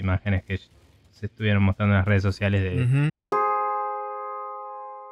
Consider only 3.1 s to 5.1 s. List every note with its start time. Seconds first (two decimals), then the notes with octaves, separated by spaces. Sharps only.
3.32 G#4 C5